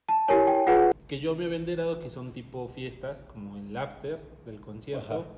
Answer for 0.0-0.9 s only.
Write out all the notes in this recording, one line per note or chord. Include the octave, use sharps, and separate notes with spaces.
A5
E4 G4 A#4 C#5 G#5
G5
F4 G#4 B4 F#5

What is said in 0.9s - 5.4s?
Que yo me había enterado que son tipo fiestas, como el after del concierto, Ajá.